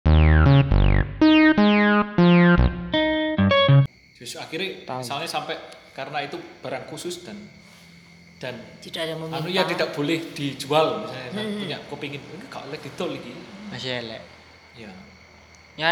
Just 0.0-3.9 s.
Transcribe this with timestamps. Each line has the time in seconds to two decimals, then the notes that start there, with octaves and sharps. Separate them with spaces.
0.06 D#2
0.46 C#3
0.71 G1
1.21 D#4
1.58 G#3
2.18 F3
2.58 B1
2.94 D#4
3.38 G2
3.51 C#5
3.68 C#3